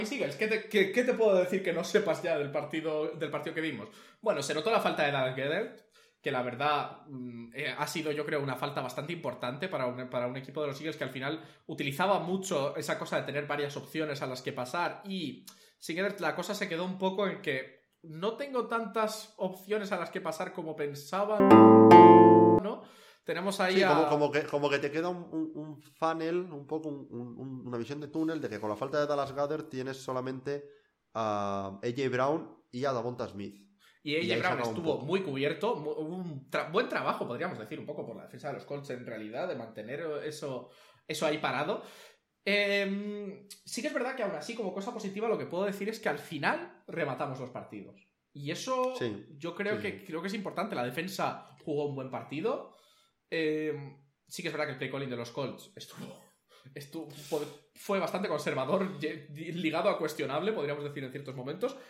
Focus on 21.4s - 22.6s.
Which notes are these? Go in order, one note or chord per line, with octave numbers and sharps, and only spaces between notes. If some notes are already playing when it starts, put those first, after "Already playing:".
Already playing: G3 C4
A2
F3